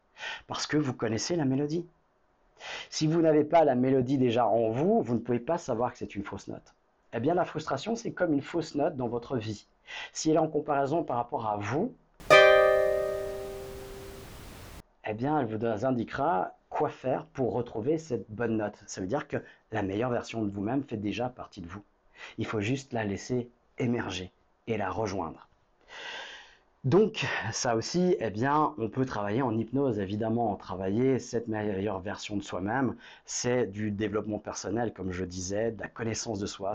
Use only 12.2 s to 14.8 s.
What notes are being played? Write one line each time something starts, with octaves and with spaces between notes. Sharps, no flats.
G4 C5 D5 D#5